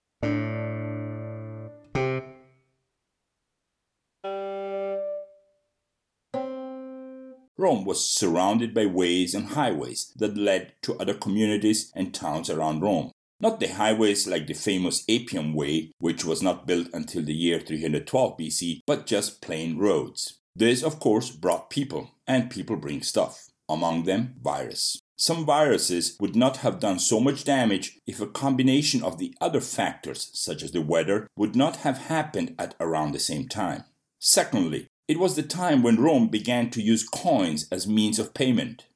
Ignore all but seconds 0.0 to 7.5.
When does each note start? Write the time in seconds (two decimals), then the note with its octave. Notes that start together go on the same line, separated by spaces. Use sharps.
0.23 A2 D4
1.95 C3 G4
4.24 G3
4.69 D5
6.34 C4 C#5 G5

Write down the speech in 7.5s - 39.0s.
Rome was surrounded by ways and highways that led to other communities and towns around Rome. Not the highways like the famous Appian Way, which was not built until the year 312 BC, but just plain roads. This, of course, brought people, and people bring stuff, among them virus. Some viruses would not have done so much damage if a combination of the other factors, such as the weather, would not have happened at around the same time. Secondly, it was the time when Rome began to use coins as means of payment.